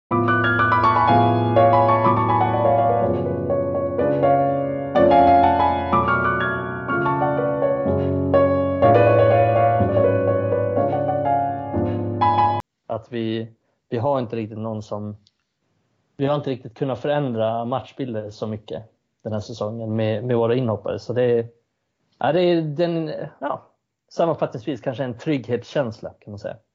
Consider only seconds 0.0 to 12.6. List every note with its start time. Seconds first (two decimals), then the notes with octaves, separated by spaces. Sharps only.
0.11 A2 F3 B3 F4 B5 D6
0.28 D6 F#6
0.44 F6 G#6
0.59 D6 F#6
0.72 B5 D6
0.84 A5 C#6
0.95 G#5 B5
1.08 A2 F3 G#3 B3 F4 F5 G#5
1.56 C#5 F5
1.73 G#5 B5
1.88 A5 C#6
2.04 A2 F#3 B3 B5 D6
2.16 A5 C#6
2.29 G#5 B5
2.41 F#5 A5
2.53 D5 F#5
2.65 C#5 F5
2.77 C#5 F5
2.89 B4 D5
3.01 F#2 C#3 F3 G#3 B3 C#5
3.26 B4
3.50 C#5
3.75 C#5
3.98 C#3 G#3 D4 F4 B4 D5
4.23 C#5 F5
4.95 F2 F3 A3 C#4 D5 F#5
5.11 F5 G#5
5.27 F5 G#5
5.43 F#5 A5
5.59 G#5 B5
5.92 B2 F#3 A3 B5 D6
6.03 D6
6.08 C#6 F6
6.24 D6 F#6
6.40 F6 G#6
6.88 C#3 F3 A3 F4 C#6 F6
7.05 A5 C#6
7.21 D5 F#5
7.37 B4 D5
7.62 C#5
7.85 F#2 C#3 G#3 C#4
8.34 C#5
8.82 A2 G#3 D4 F4 C#5 F5
8.94 B4 D5
9.07 C#5
9.19 C#5
9.30 C#5 F5
9.56 C#5 F5
9.79 G#2 F#3 C#4
9.89 D5
9.97 C#5
10.04 B4
10.27 C#5
10.52 B4 D5
10.76 C#3 G#3 D4 F4 C#5 F5
10.92 D5 F#5
11.08 D5 F#5
11.25 F5 G#5
11.74 G#2 F3 B3 D4
12.21 G#5 B5
12.38 G#5 B5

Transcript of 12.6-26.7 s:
Att vi, vi har inte riktigt någon som... Vi har inte riktigt kunnat förändra matchbilder så mycket den här säsongen med, med våra inhoppare. Så det är, ja, det är den, ja, sammanfattningsvis kanske en trygghetskänsla kan man säga.